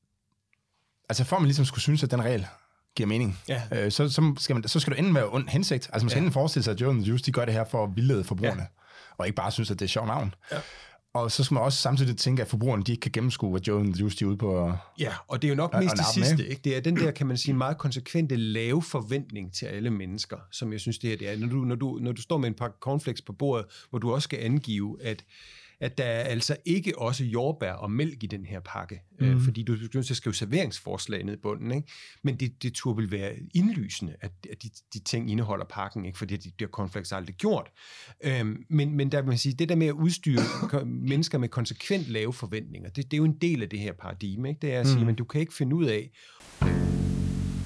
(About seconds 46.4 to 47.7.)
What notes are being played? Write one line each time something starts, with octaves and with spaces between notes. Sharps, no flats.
F#1 F2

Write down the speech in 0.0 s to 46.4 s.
Altså for at man ligesom skulle synes, at den regel giver mening, Ja. øh, så, så, skal man, så skal du enten være ond hensigt. Altså man skal Ja. enten forestille sig, at Joe and the Juice, de gør det her for at vildlede forbrugerne, ja. og ikke bare synes, at det er sjovt navn. Ja. Og så skal man også samtidig tænke, at forbrugerne de ikke kan gennemskue, hvad Joe and the Juice de er ude på. Ja, og det er jo nok Og- mest og det sidste. Ikke? Det er den der, kan man sige, meget konsekvente lave forventning til alle mennesker, som jeg synes, det her det er. Når du, når du, når du står med en pakke cornflakes på bordet, hvor du også skal angive, at at der er altså ikke også jordbær og mælk i den her pakke, mm. øh, fordi du, er til at skrive serveringsforslag ned i bunden, ikke? men det, det turde vil være indlysende, at, at de, de ting indeholder pakken, ikke? fordi det, det har cornflakes aldrig gjort. Øhm, men, men der man sige, det der med at udstyre mennesker med konsekvent lave forventninger, det, det er jo en del af det her paradigme. Ikke? Det er at sige, men du kan ikke finde ud af